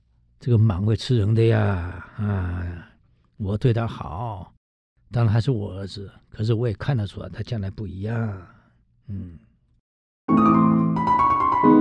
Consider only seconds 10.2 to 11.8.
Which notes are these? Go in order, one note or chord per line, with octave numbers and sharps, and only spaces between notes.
A2 E3 A3 C4 C#6
D#6
D6
C6
B5
B5
C#6
C#6
C6
B5
D#3 G#3 B3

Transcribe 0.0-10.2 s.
这个蟒会吃人的呀！啊，我对他好，当然还是我儿子，可是我也看得出来他将来不一样。嗯，